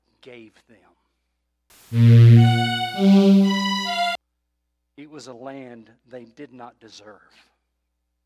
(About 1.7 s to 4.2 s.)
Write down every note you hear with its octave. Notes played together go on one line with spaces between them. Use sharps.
A#2
F#5
G3
B5
F5